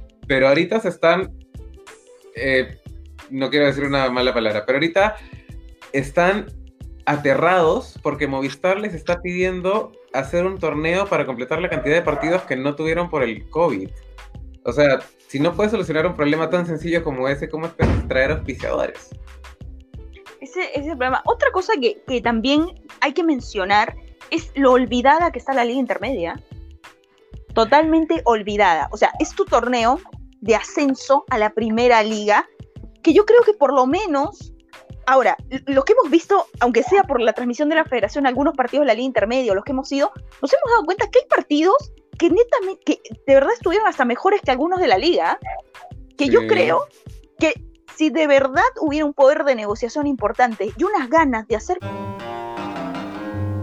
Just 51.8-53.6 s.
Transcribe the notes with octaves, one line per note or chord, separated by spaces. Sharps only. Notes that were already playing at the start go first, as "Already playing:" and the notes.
G#2 G3
A#2
G2
F2
G2
G#2
G2